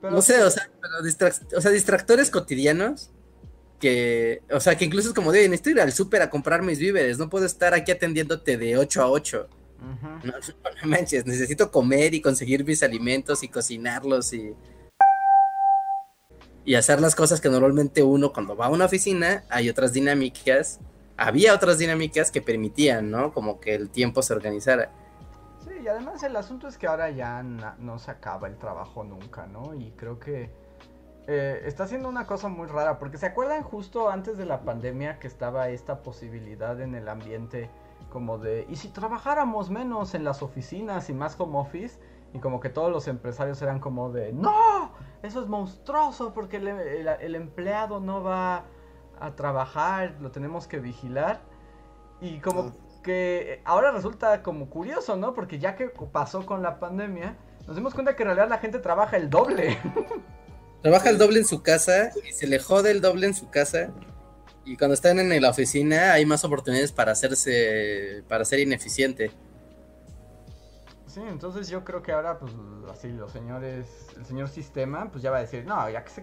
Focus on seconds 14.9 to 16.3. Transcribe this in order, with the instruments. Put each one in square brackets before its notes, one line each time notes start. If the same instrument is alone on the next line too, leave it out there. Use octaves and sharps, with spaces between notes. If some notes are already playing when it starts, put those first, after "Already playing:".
[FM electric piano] G5